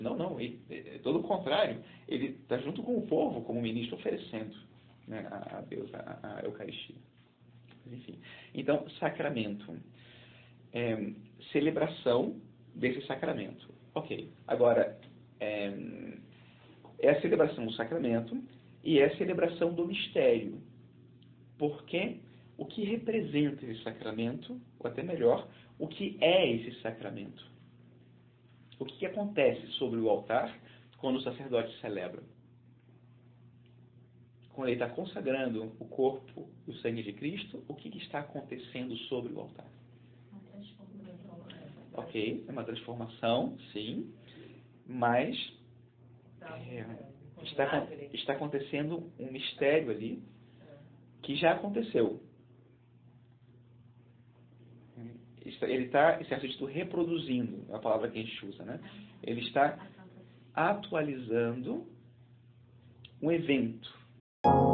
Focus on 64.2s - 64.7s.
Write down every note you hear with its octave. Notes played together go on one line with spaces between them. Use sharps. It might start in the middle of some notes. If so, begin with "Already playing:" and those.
F2 C#3 F3 A#3 C#4 G#5